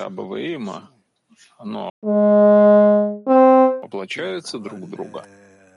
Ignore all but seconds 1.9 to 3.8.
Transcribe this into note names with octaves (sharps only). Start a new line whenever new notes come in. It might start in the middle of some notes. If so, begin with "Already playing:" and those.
G#3
C4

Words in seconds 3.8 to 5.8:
облачаются друг друга.